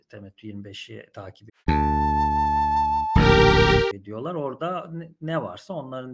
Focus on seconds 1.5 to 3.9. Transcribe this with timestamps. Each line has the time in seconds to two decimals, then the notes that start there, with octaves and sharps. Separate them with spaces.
1.68 D2 A5
3.15 D1 A#1 D#2 G4 A#4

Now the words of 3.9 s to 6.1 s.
ediyorlar. Orada ne varsa onların